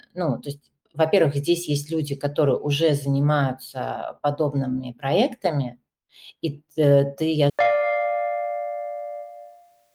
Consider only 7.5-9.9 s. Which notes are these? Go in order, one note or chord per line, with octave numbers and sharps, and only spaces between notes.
D5 F5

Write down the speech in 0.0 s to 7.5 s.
ну, то есть, во-первых, здесь есть люди, которые уже занимаются подобными проектами, и т ты, я